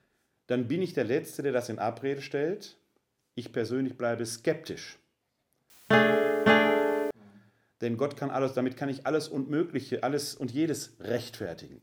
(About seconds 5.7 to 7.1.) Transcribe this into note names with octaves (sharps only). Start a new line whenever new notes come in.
A3 D4 G#4
A3 D4 G#4